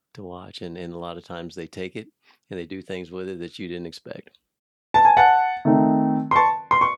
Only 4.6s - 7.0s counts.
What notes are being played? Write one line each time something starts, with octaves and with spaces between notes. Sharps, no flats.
A5
G#5
F#5 A5
D#3 A3 C4 D#4
C6
A5 C#6
C6
C#6